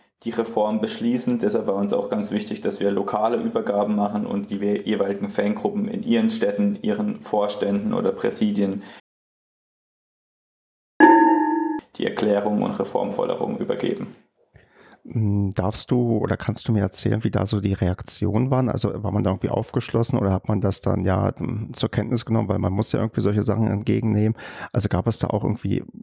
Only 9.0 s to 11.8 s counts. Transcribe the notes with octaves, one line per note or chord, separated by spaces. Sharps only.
D#4 E4